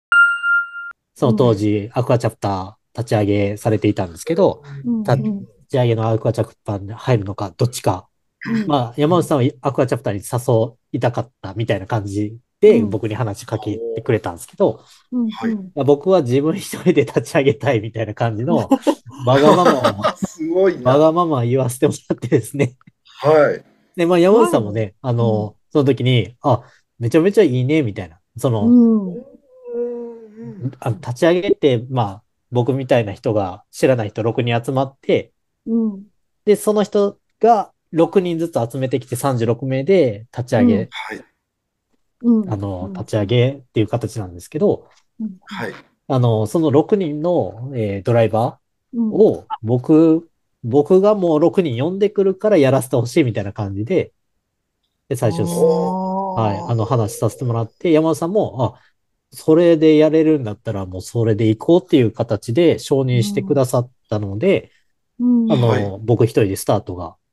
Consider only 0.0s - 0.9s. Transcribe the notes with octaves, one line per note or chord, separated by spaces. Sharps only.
F6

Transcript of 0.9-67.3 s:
その当時アクアチャプター立ち上げされていたんですけど、たうん。うん立ち上げのアクアチャプターに入るのか、どっちか。うん。まあ、山内さんはアクアチャプターに誘いたかったみたいな感じで、うん。僕に話しかけてくれたんですけど、僕は自分一人で立ち上げたいみたいな感じの、わがままを、すごいな。わがまま言わせてもらってですね。はい。で、まあ山内さんもね、あの、その時に、あ、めちゃめちゃいいね、みたいな。その、うん。あ立ち上げって、まあ、僕みたいな人が知らない人6人集まって、うん。で、その人が6人ずつ集めてきて36名で立ち上げ、うん。あの、立ち上げっていう形なんですけど、はい。あの、その6人の、えードライバ うん。ーを僕、僕がもう6人呼んでくるからやらせてほしいみたいな感じで、で、最初、おはい、あの話させてもらって、山田さんも、あ、それでやれるんだったらもうそれで行こうっていう形で承認してくださったので、うん。あの、はい僕一人でスタートが、